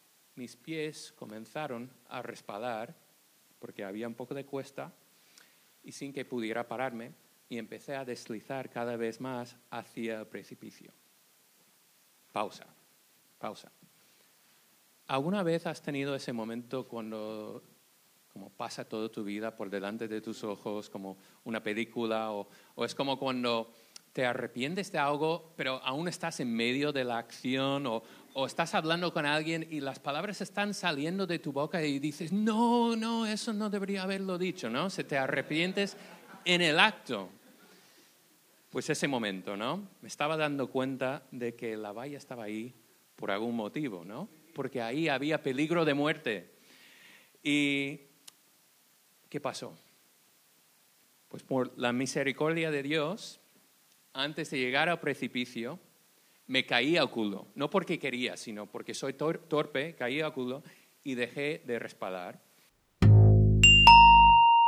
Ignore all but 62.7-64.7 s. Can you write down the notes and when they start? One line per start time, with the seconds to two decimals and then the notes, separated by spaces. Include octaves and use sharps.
63.02 G#1
63.64 F7
63.87 A#5